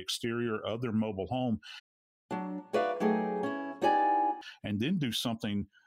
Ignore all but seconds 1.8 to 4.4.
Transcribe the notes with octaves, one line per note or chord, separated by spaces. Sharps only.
F#3 D4
D#4 F#4 B4 D5 E5 F5
F#3 A3 D#4 G4 G#4
C#4 E4
B3 D#4 E4 G4 D5 G#5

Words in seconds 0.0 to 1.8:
exterior of their mobile home,